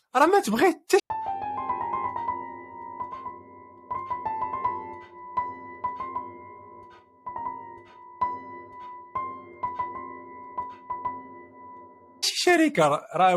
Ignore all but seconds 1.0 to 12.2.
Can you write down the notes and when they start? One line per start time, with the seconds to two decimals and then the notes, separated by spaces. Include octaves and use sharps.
1.10 A5
1.26 G5
1.42 G#5
1.57 C6
1.69 B5
1.81 A#5
1.93 C6
2.04 B5
2.16 A#5
2.28 B5
3.00 B5
3.12 C6
3.25 B5
3.91 B5
3.95 C6
4.10 B5
4.25 A5
4.41 B5
4.53 C6
4.64 B5
5.37 B5
5.84 B5
6.00 C6
6.15 B5
7.26 B5
7.36 A#5
7.45 B5
8.21 B5
9.15 C6
9.63 B5
9.79 B5
9.95 C6
10.58 B5
10.90 B5
11.05 B5